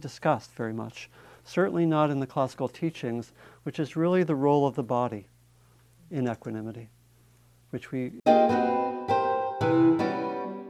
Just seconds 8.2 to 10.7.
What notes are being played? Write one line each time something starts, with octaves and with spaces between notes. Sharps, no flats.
A#3 F4 G4 G#4 D#5
B3 C4 F4 F#4
G4 A#4 C5
C3 E3 G#4
G3 B3 C#4 F#4 D5